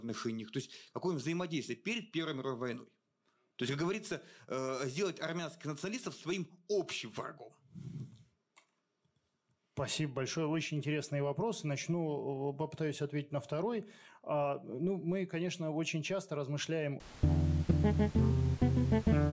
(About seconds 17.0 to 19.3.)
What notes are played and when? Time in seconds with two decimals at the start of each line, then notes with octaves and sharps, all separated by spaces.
17.23 E2 D3
17.69 E2 F3
17.73 D3
17.84 G#3
17.99 G#3
18.15 E2 C3 A3
18.61 E2 C3 B3
18.77 B3
18.92 A3
19.06 E2 A3
19.11 D3